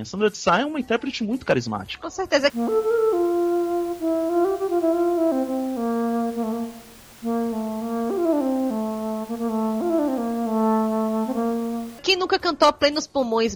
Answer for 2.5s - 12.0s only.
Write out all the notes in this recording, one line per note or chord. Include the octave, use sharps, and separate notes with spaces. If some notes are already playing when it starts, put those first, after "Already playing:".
A#3
A4
A4
A#4
A4
F4
E4
F4
G4
G4
F4
E4
F4
E4
C4
C4
A#3
A#3
A3
A#3
A#3
A3
A#3
G4
F4
E4
D4
C4
A3
A#3
A#3
A3
F4
E4
D4
C4
A#3
A3
C4
A#3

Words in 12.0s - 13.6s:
Quem nunca cantou a plenos pulmões?